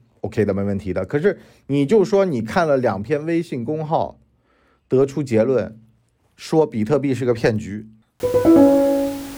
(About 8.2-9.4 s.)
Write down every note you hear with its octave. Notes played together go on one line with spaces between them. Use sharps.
B4
B4
E4
C#4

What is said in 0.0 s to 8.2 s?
OK 的，没问题的。可是你就说你看了两篇微信公号，得出结论说比特币是个骗局，